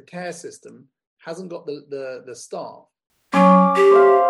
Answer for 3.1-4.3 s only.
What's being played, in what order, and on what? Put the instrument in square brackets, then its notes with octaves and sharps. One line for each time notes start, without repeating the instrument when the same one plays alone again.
[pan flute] F#3 [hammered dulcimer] C#4 D6
[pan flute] G4
[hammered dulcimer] C5 E5 F5